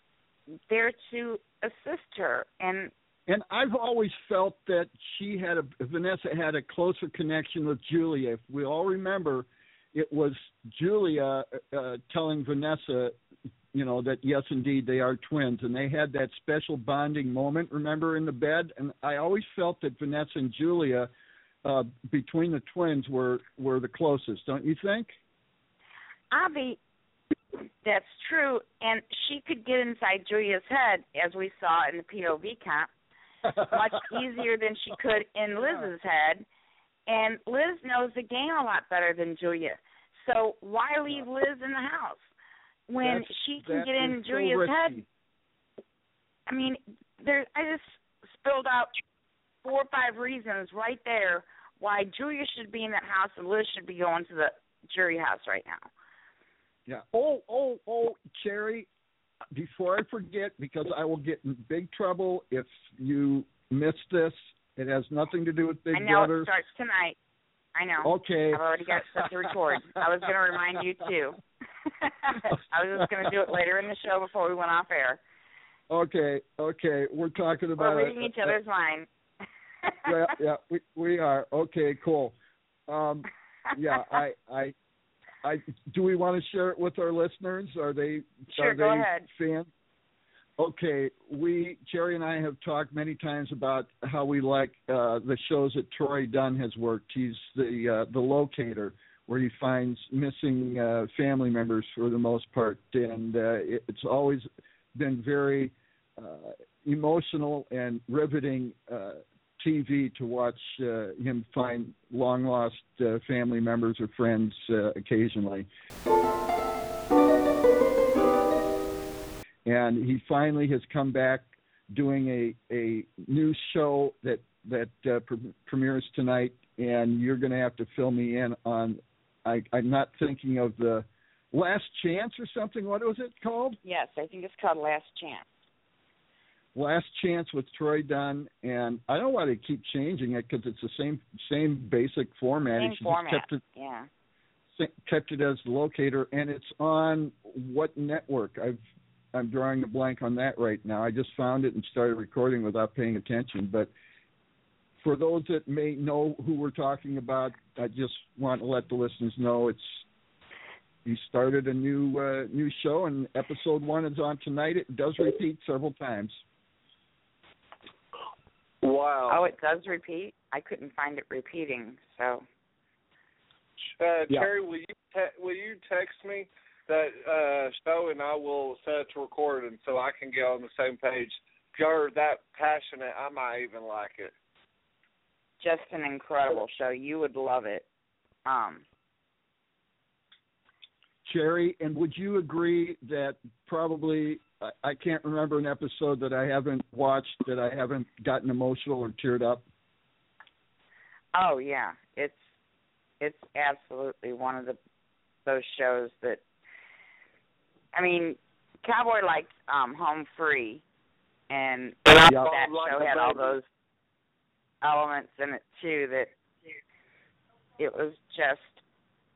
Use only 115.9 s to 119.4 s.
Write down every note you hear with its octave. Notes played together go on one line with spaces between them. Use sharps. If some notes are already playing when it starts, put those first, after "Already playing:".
F4 A4 D5
E5
F5
E5
D4 F#4 B4
D5
D#5
D5
B4
C5
C5
D#4 G4 B4 C#5
D5
D#5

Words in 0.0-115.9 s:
there to assist her. And And I've always felt that she had a Vanessa had a closer connection with Julia. If we all remember, it was Julia uh, telling Vanessa, you know, that yes, indeed they are twins, and they had that special bonding moment. Remember in the bed, and I always felt that Vanessa and Julia, uh, between the twins, were were the closest. Don't you think? Avi, that's true. And she could get inside Julia's head, as we saw in the POV comp, much easier than she could in Liz's head. And Liz knows the game a lot better than Julia. So why leave Liz in the house when That's- she can get in so Julia's head? I mean, there. I just spilled out four or five reasons right there why Julia should be in that house and Liz should be going to the jury house right now. Yeah. Oh, oh, oh, Cherry. Before I forget, because I will get in big trouble if you miss this. It has nothing to do with Big I know Brother. it starts tonight. I know. Okay. I've already got it set to record. I was going to remind you too. I was just going to do it later in the show before we went off air. Okay, okay. We're talking about We're reading each other's mind. yeah, yeah, we we are. Okay, cool. Um yeah, I I I do we want to share it with our listeners? Are they Sure, are go they ahead. fans? Okay, we Cherry and I have talked many times about how we like uh the shows that Troy Dunn has worked. He's the uh the locator where he finds missing uh family members for the most part and uh it, it's always been very uh emotional and riveting uh TV to watch uh, him find long lost uh, family members or friends uh, occasionally,